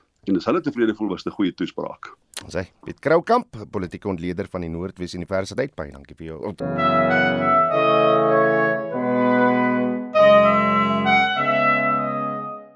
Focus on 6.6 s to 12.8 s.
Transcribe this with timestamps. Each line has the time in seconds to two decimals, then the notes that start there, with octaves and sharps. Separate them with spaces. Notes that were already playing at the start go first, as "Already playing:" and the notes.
Already playing: F#2 C#3 E3 B3
6.78 E5
7.10 F#5
7.40 E5
7.70 C#3 E3 A3 C#4 D#5
8.31 C#5
8.92 B2 G#3 B3 B4
10.14 F#2 C#3 G#3 D#5
10.45 E5
11.06 F#5
11.36 C#3 G#3 B3 E5
11.97 D#5